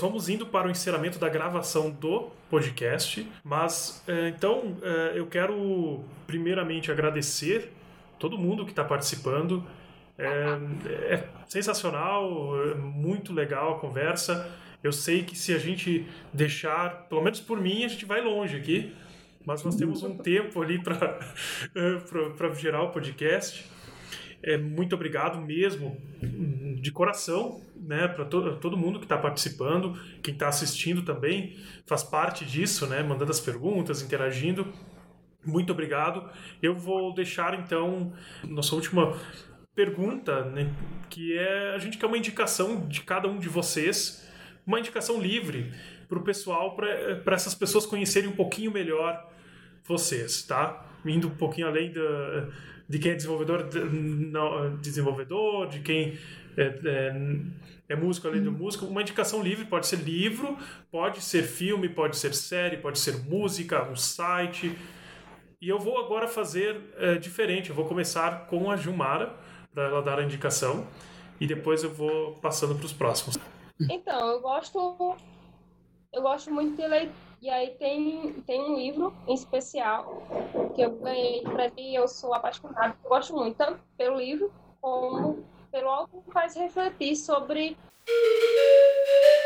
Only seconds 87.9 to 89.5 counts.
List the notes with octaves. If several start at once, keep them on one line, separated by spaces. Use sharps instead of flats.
A#4
A4
A4
A#4
C#5
C#5
D5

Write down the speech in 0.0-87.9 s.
vamos indo para o encerramento da gravação do podcast, mas é, então é, eu quero primeiramente agradecer todo mundo que está participando. É, é, sensacional, é muito legal a conversa. Eu sei que se a gente deixar, pelo menos por mim, a gente vai longe aqui, mas nós temos um tempo ali para gerar o podcast. É, muito obrigado mesmo, de coração, né, para to todo mundo que está participando, quem está assistindo também faz parte disso, né, mandando as perguntas, interagindo. Muito obrigado. Eu vou deixar então nossa última pergunta, né, que é a gente quer uma indicação de cada um de vocês, uma indicação livre para o pessoal, para essas pessoas conhecerem um pouquinho melhor vocês, tá? Indo um pouquinho além da de quem é desenvolvedor, não, desenvolvedor, de quem é, é, é músico além do músico. Uma indicação livre pode ser livro, pode ser filme, pode ser série, pode ser música, um site. E eu vou agora fazer é, diferente. Eu vou começar com a Gilmara para ela dar a indicação e depois eu vou passando para os próximos. Então, eu gosto eu gosto muito de ler e aí tem, tem um livro em especial que eu ganhei para mim eu sou apaixonada, eu gosto muito tanto pelo livro como pelo algo que faz refletir sobre